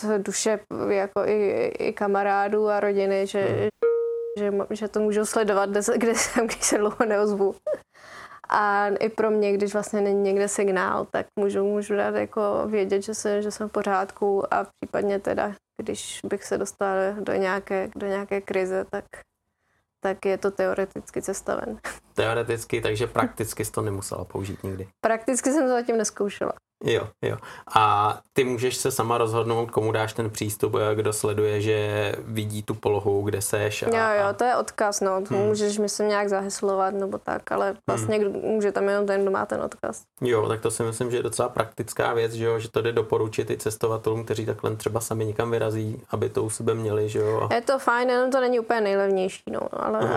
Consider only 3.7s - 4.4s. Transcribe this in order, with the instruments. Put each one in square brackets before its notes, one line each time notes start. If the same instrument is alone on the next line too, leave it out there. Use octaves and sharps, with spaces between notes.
[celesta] A#4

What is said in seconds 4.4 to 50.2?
že, že to můžou sledovat, kde, kde jsem, když se dlouho neozvu. A i pro mě, když vlastně není někde signál, tak můžu, můžu dát jako vědět, že, se, že jsem v pořádku a případně teda, když bych se dostala do nějaké, do nějaké krize, tak, tak je to teoreticky cestaven. Teoreticky, takže prakticky jsi to nemusela použít nikdy. Prakticky jsem to zatím neskoušela. Jo, jo. A ty můžeš se sama rozhodnout, komu dáš ten přístup, kdo sleduje, že vidí tu polohu, kde seš. A, jo, jo, to je odkaz, no. To hmm. můžeš, myslím, nějak zaheslovat nebo tak, ale vlastně hmm. může tam jenom ten, kdo má ten odkaz. Jo, tak to si myslím, že je docela praktická věc, že jo, že to jde doporučit i cestovatelům, kteří takhle třeba sami někam vyrazí, aby to u sebe měli, že jo. Je to fajn, jenom to není úplně nejlevnější, no, ale, hmm.